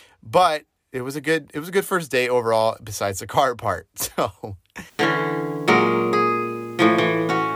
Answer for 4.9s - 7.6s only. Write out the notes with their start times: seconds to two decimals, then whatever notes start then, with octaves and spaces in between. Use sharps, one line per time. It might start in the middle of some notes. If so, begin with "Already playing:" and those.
4.99 D3 E3 C#4
5.68 A#2 F#3 G#3 A#4
6.13 G#4
6.79 A2 E3 F3
6.98 E3
7.29 C#4 F#4